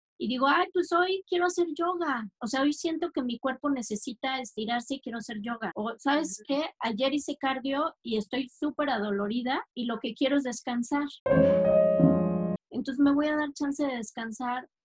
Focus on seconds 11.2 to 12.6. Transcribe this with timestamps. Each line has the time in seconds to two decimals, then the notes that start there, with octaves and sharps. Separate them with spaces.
11.26 C5
11.31 G2 F3 G#3 C#5
11.65 D#5
11.98 G2 F3 G#3